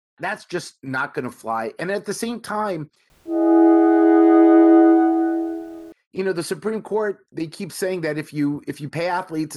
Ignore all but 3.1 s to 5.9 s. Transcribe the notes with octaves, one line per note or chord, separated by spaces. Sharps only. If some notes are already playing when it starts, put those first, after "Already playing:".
E4 G#4 D#5 F#5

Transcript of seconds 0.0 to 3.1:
That's just not going to fly. And at the same time,